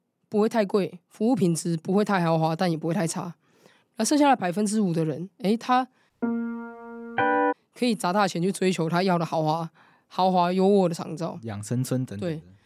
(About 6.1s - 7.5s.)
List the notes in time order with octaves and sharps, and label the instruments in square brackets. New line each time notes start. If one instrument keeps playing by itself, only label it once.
[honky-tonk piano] A#3
[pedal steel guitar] D4 B4 G5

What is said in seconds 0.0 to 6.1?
不会太贵，服务品质不会太豪华，但也不会太差。那剩下的百分之五的人，诶，他